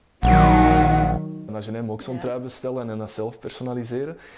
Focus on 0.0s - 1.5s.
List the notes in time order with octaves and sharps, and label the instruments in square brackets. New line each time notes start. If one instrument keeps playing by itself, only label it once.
[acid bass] A#1 [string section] D#3 F#3 [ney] F#5